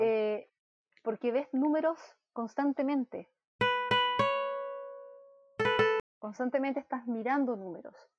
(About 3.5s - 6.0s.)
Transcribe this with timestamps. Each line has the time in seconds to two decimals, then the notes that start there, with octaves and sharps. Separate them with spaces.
3.61 B4
3.91 B4
4.19 C#5
5.59 A4
5.65 B4
5.79 A4